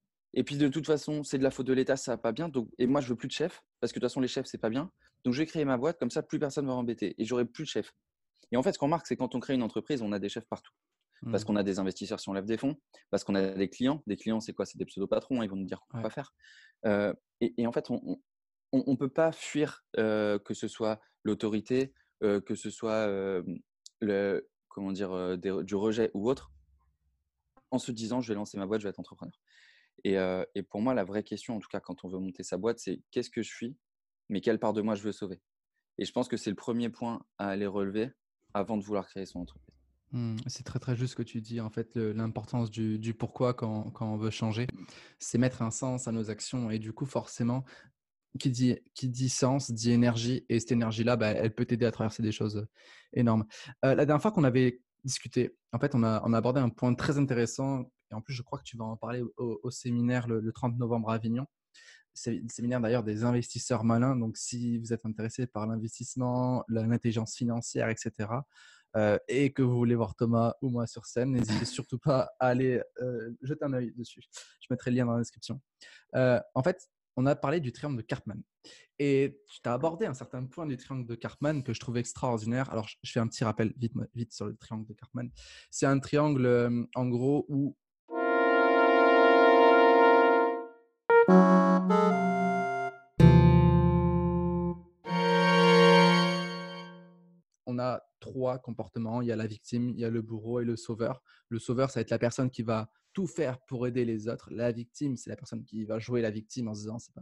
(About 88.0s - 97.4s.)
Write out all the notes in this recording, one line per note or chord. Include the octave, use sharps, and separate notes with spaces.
C4 C#4 E4 F4 A#4
A#4
F#3 C#4 E4 F#4
G#3 G#4 A4
C3 F5
D#2 C3 E3 F3
F3 A#4 C#5 G6 C#7